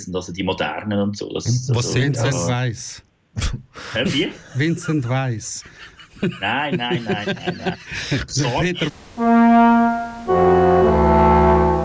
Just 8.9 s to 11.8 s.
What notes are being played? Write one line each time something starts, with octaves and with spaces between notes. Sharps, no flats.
A#3
F2 F#4
D2 E3 A3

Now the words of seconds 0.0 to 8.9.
sind, also die modernen und so. Das, Was also, Vincent ja. Weiss. Hä, wie? Vincent Weiss. Nein, nein, nein, nein, nein. Peter